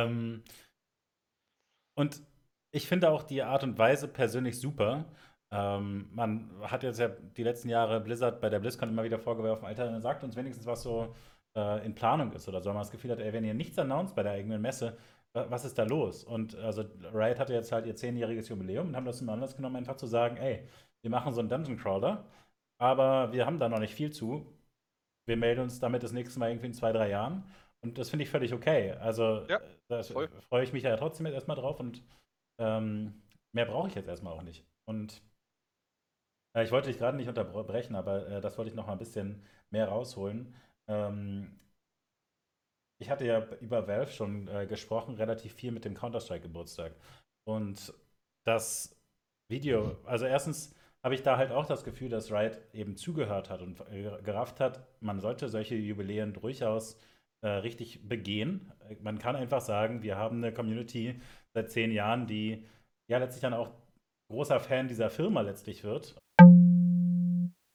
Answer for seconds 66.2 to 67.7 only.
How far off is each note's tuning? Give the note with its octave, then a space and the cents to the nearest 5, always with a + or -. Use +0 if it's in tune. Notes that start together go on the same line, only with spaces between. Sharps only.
F3 +15